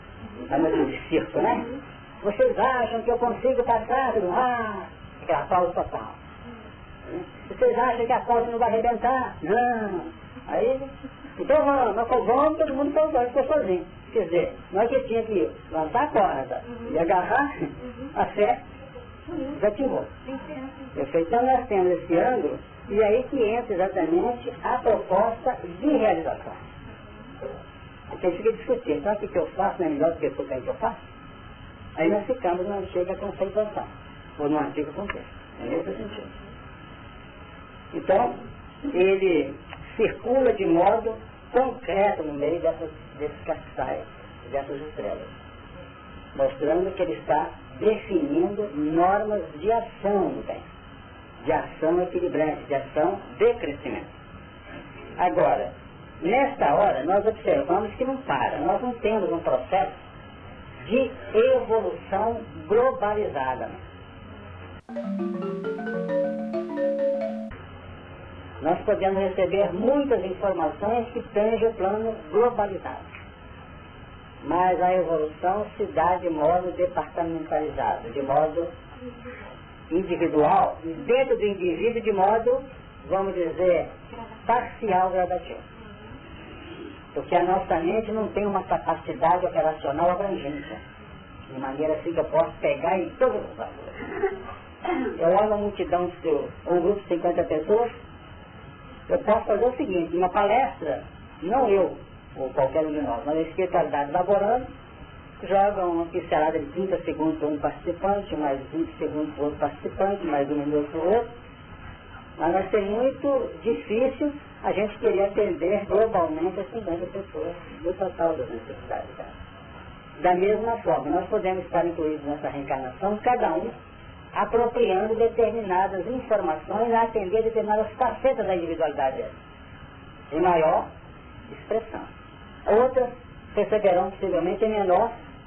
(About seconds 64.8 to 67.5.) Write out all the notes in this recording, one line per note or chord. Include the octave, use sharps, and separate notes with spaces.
A#3
D5
G3
A3 F4
F3
G4
F3
C#4 A4
A3
A#4
F3
D4 C#5
A3
A3
F4 E5
D4
C#5
A3
C#4 C#5
A3
E5
A3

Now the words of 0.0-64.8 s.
Está no de circo, né? Vocês acham que eu consigo passar do ar? Aquela pausa total. Vocês acham que a corda não vai arrebentar? Não. Aí, então vamos, nós vamos, todo mundo foi ficou sozinho. Quer dizer, nós que tinha que lançar a corda e agarrar a fé, desativou. Então nós temos esse ângulo, e aí que entra exatamente a proposta de realização. A gente fica discutindo, então o que eu faço não é melhor do que o que eu faço? Aí nós ficamos no antiga conceituação, ou no antigo contexto. É nesse sentido. Então, ele circula de modo concreto no meio dessas, desses castiçais, dessas estrelas, mostrando que ele está definindo normas de ação no bem, de ação equilibrante, de ação de crescimento. Agora, Nesta hora, nós observamos que não para. Nós não temos um processo de evolução globalizada.